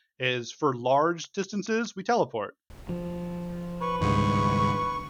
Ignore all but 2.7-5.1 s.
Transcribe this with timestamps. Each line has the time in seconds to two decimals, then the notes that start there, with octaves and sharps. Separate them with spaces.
2.89 F3
3.81 B4 C#6
4.01 C#2 G#2 D#3 G3 D4 C#6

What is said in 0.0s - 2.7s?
is for large distances we teleport.